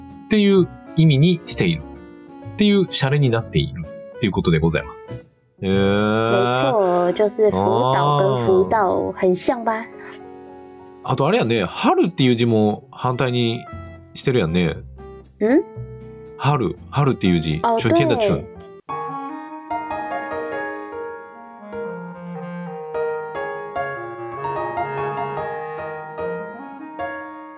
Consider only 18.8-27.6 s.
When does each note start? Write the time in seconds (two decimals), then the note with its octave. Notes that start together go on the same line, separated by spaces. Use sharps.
18.89 D#3 G#5 C#6
19.09 C#4
19.29 D#4
19.50 D#4
19.70 D#4 F5 A#5
19.90 D#5 G#5
20.11 C#5 F5
20.31 A#4 D#5
20.52 G#4 C#5
20.92 A#4
21.32 A#3
21.60 G#3
21.73 A#4
21.86 F3
22.13 F3
22.36 D#3
22.40 F3
22.67 D#3
22.94 A#4 D#5
23.35 G#4 C#5
23.75 C#3 C#5 F5
23.96 A#2
24.16 A#2
24.32 C#3 C#6
24.44 A#5
24.56 A#2 D#5 G#5
24.77 F5 A#5
24.83 C#3
24.98 G#5 C#6
25.11 C#3
25.17 F5 A#5
25.37 D#3 D#5 G#5
25.78 A#4 D#5
26.18 F3 A#4 D#5
26.39 G#3
26.54 A#3
26.59 C#4
26.79 D#4
26.99 C#5 F5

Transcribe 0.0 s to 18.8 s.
っていう意味にしているっていうシャレになっているっていうことでございます。へ没错，就是福岛跟很像吧？あとあれやね、春っていう字も反対にしてるやんね。嗯，春、春っていう字、哦春天的春。